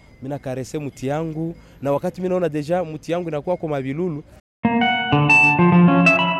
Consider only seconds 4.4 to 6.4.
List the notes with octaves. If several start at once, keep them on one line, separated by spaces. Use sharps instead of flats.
A#3
F#5
D3
A5
F3
F3
C#4
E5
B5